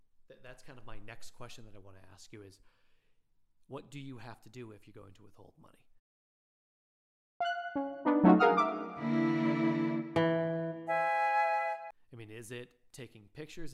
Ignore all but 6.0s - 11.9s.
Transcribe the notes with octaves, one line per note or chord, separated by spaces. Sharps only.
F5 F#6
C#4
B3 D4 D#4
F#3 A3 C#4 D#4 F4 F#4
G#4 A#4 F5 F#5 D#6 F6
E5 D6
D3 E3 A#3 D4 E4
E3
C5 E5 G#5